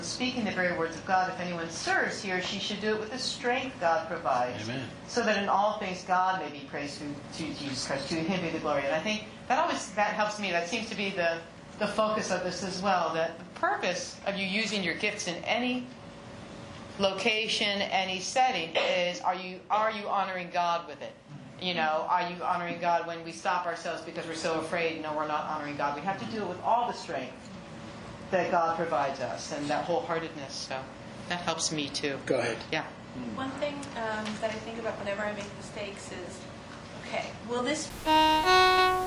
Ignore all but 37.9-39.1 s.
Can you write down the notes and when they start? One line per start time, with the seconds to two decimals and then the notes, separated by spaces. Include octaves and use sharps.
38.06 D#4
38.45 F#4